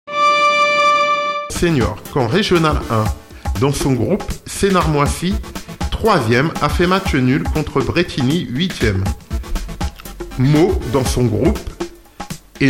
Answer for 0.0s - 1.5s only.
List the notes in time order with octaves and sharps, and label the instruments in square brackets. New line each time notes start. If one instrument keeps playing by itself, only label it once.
[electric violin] D5 D6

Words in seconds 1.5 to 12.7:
senior qu'en Régional 1, dans son groupe, Sénarmoissy, 3e, a fait match nul contre Bretigny, 8e. Meaux, dans son groupe, est